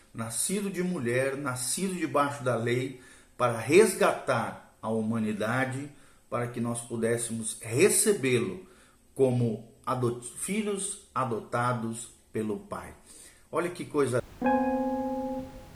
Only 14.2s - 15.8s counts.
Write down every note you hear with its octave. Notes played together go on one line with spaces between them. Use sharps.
B3 C4 C5 G#5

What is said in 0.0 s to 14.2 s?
nascido de mulher, nascido debaixo da lei, para resgatar a humanidade para que nós pudéssemos recebê-lo como adot filhos adotados pelo Pai. Olha que coisa